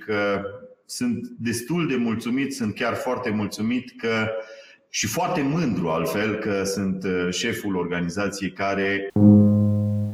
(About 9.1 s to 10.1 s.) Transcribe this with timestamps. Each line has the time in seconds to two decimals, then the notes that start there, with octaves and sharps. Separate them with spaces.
9.16 G#2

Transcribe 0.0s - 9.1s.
că sunt destul de mulțumit, sunt chiar foarte mulțumit că și foarte mândru altfel că sunt uh, șeful organizației care,